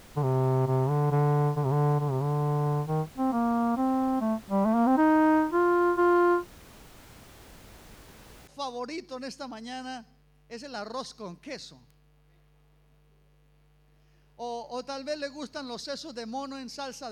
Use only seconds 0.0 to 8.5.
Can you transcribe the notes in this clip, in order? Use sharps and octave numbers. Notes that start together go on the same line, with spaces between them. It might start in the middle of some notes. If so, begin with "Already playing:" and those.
D3
C3
C3
D3
D3
D3
C3
D3
D3
C3
D3
D#3
C4
A#3
C4
A3
G3
A3
A#3
C4
D#4
F4
F4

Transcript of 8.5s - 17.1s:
favorito en esta mañana es el arroz con queso. O, tal vez le gustan los sesos de mono en salsa